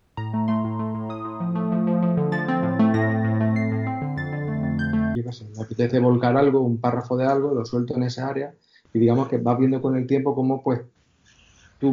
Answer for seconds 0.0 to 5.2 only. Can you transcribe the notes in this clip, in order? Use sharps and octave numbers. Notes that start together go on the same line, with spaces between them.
A2 A#5
A3
A3 C6
A2
A3
A2
A2 D#6
A2
F3
A3
F3
F3
F3
D3
F3 A6
C4
A2
A3
A2 A#6
A2
A2
A3
A2 C7
A2
C4
D3
F2 A6
D3
A3
F2
F2 G6
A3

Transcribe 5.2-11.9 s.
yo qué sé, me apetece volcar algo, un párrafo de algo, lo suelto en esa área y digamos que vas viendo con el tiempo cómo pues tú